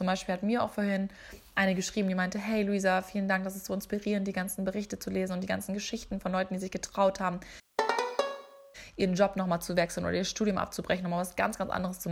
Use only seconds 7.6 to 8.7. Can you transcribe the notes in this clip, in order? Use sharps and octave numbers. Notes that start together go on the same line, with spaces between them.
A4
A#4
B4
C#5